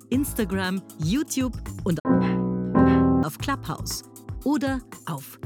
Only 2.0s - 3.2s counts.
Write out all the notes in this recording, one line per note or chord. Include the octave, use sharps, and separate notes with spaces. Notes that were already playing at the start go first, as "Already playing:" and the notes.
C4
B1 B2 F#3 B3
E2 B2 G3 C4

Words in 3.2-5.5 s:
auf Clubhouse. Oder auf